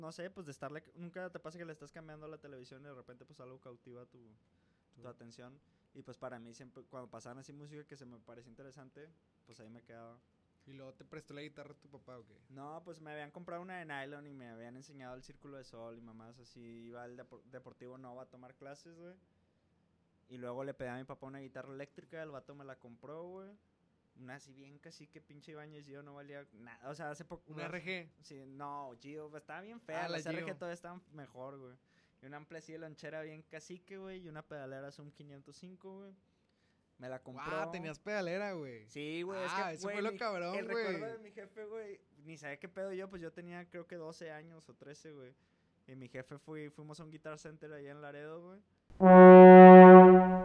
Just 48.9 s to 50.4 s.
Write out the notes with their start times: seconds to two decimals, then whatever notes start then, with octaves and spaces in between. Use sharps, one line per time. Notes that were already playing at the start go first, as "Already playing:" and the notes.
49.03 F#3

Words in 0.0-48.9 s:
no sé, pues de estarle, nunca te pasa que le estás cambiando la televisión y de repente pues algo cautiva tu, tu Tú. atención. Y pues para mí siempre, cuando pasaban así música que se me parecía interesante, pues ahí me quedaba. Y luego te prestó la guitarra tu papá, ¿o qué? No, pues me habían comprado una de nylon y me habían enseñado el círculo de sol y mamás así. Iba al Depor- Deportivo Nova a tomar clases, güey. Y luego le pedí a mi papá una guitarra eléctrica, el vato me la compró, güey. Una así bien casi que pinche Ibañez Gio no valía nada. O sea, hace poco. Una RG. Sí, no, Gio, pues, estaba bien fea. Ah, la las RG todavía estaban mejor, güey. Y una amplia así de lonchera bien cacique, güey. Y una pedalera Zoom 505, güey. Me la compró. Ah, tenías pedalera, güey. Sí, güey. Ah, es que, eso fue güey, lo cabrón, El recuerdo güey. de mi jefe, güey, ni sabía qué pedo yo, pues yo tenía creo que 12 años o 13, güey. Y mi jefe fui, fuimos a un Guitar Center allá en Laredo, güey.